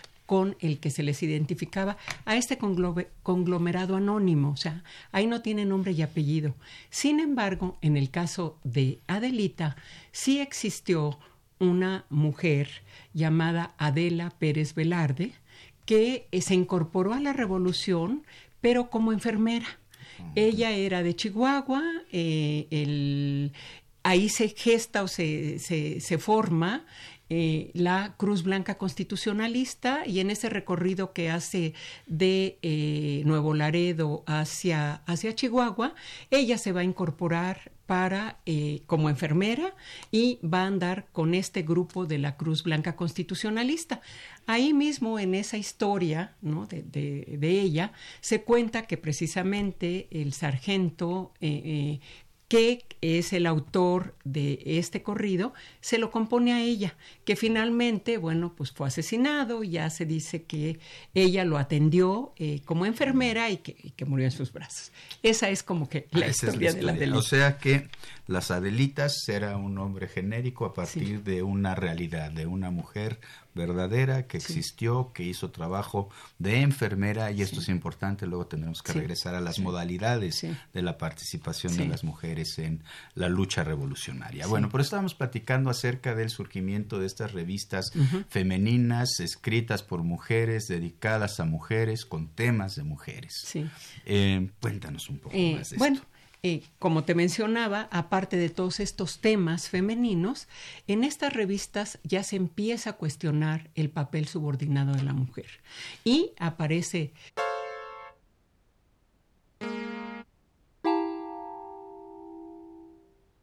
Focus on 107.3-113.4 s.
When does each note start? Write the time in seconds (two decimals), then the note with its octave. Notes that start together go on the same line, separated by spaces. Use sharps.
107.37 A4 C5 C#5 F5
109.61 G#3 A#3
110.84 E4 G4 F5 G5 A5 A#5